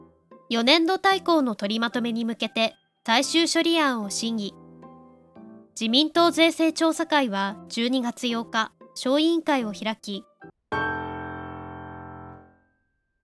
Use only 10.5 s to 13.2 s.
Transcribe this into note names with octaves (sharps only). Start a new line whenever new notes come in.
F1 A4 C#6 G6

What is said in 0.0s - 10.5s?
4年度大綱の取りまとめに向けて最終処理案を審議。自民党税制調査会は12月8日小委員会を開き